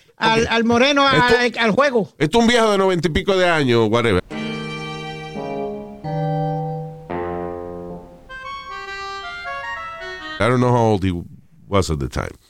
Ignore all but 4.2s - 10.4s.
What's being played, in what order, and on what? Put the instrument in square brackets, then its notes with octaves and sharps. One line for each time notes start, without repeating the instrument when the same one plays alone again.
[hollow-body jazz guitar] D#3 A3 [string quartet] G4 G5
[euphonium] C#3 [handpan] G#3
[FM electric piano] D#3 [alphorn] D4 [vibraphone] B4 [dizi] G5
[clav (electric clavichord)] F2
[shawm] C5
C#6
G4
G4
F5
C#5
A#5
E5
F#4
D#4